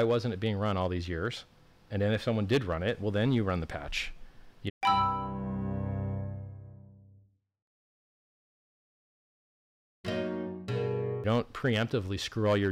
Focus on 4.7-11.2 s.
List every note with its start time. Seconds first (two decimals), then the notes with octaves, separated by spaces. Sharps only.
4.83 C2 G2 G5 B5 E6
10.05 F#2 F#3 A#3 D#4
10.68 G2 B2 G#4 A#4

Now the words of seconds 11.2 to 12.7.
don't preemptively screw all your